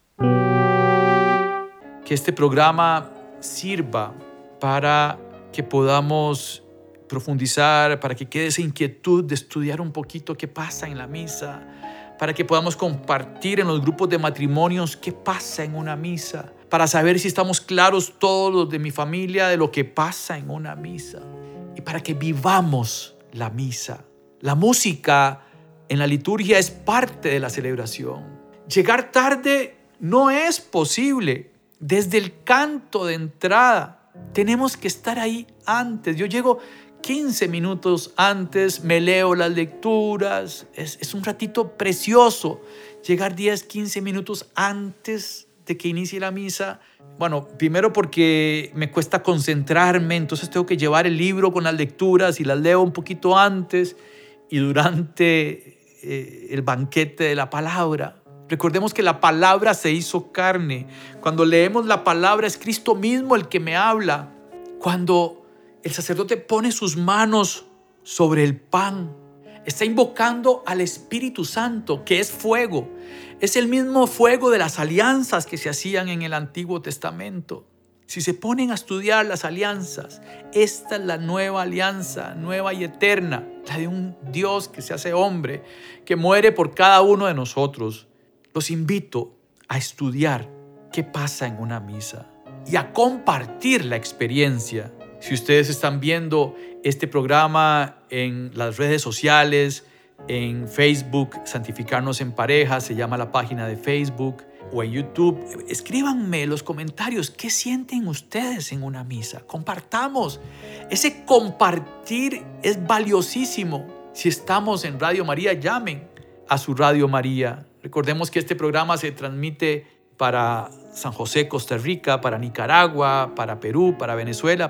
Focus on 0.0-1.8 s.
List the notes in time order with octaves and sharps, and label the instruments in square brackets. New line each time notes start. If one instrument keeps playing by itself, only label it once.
[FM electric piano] B2 B3 [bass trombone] F#3 [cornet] G4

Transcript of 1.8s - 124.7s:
que este programa sirva para que podamos profundizar, para que quede esa inquietud de estudiar un poquito qué pasa en la misa, para que podamos compartir en los grupos de matrimonios qué pasa en una misa, para saber si estamos claros todos los de mi familia de lo que pasa en una misa y para que vivamos la misa. La música en la liturgia es parte de la celebración. Llegar tarde no es posible. Desde el canto de entrada tenemos que estar ahí antes. Yo llego 15 minutos antes, me leo las lecturas. Es, un ratito precioso. Llegar 10, 15 minutos antes de que inicie la misa. Bueno, primero porque me cuesta concentrarme, entonces tengo que llevar el libro con las lecturas y las leo un poquito antes y durante eh, el banquete de la palabra. Recordemos que la palabra se hizo carne. Cuando leemos la palabra es Cristo mismo el que me habla. Cuando el sacerdote pone sus manos sobre el pan, está invocando al Espíritu Santo, que es fuego. Es el mismo fuego de las alianzas que se hacían en el Antiguo Testamento. Si se ponen a estudiar las alianzas, esta es la nueva alianza, nueva y eterna, la de un Dios que se hace hombre, que muere por cada uno de nosotros. Los invito a estudiar qué pasa en una misa y a compartir la experiencia. Si ustedes están viendo este programa en las redes sociales, en Facebook, Santificarnos en Pareja, se llama la página de Facebook, o en YouTube, escríbanme los comentarios qué sienten ustedes en una misa. Compartamos. Ese compartir es valiosísimo. Si estamos en Radio María, llamen a su Radio María. Recordemos que este programa se transmite para San José, Costa Rica, para Nicaragua, para Perú, para Venezuela,